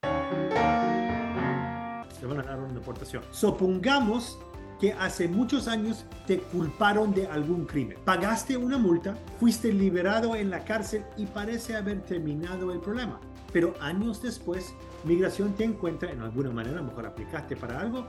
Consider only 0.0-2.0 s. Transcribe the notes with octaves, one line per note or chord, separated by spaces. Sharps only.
D#2 C#4 C#5
D#3 F#3
A4
D#2 A#3 A#4
D#3 F#3
F1
F2 C#3 F#3